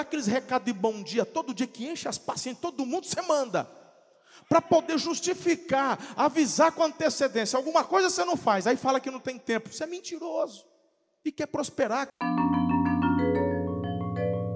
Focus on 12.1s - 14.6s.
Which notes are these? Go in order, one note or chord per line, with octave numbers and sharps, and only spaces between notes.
F3 B3 D4
F#2 C#4
F3 B3
F#2 C#4
F3 B3 D4
F#2 C#4 F4
F3 G#4 B4
F#2 A4 C#5
F3
A2
F3
A2
F3 B4 D5
A2